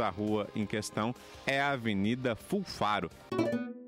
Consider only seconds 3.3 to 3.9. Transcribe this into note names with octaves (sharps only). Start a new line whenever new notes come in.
F#4
E4
D5
B3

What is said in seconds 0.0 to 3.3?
a rua em questão é a Avenida Fulfaro.